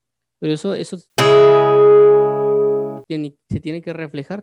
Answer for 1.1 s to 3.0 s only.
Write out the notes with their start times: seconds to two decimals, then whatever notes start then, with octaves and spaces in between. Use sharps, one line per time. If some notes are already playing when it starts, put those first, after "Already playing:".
1.18 C#3 G#3 E4 G#4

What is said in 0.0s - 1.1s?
Pero eso, eso se,